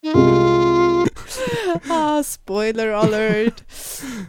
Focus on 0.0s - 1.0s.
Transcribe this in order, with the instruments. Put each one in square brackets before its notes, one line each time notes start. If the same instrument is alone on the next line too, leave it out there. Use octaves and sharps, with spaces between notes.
[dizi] D#4
[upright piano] C2 C3 G#3 [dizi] F4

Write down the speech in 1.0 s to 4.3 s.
ah, Spoiler Alert.